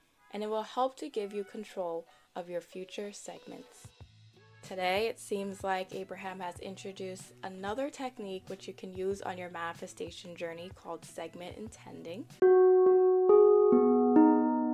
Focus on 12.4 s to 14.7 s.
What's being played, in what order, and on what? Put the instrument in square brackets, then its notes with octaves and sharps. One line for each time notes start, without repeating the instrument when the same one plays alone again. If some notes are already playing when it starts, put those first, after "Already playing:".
[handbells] F#4
F#4
G#4
B3
D#4